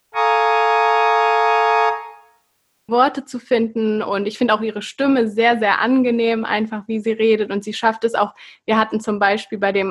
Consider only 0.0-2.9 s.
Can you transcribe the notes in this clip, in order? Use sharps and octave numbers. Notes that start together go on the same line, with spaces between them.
A4 F5 G#5 A#5 C#6 D#6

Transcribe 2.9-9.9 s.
Worte zu finden. Und ich finde auch ihre Stimme sehr, sehr angenehm, einfach wie sie redet. Und sie schafft es auch. Wir hatten zum Beispiel bei dem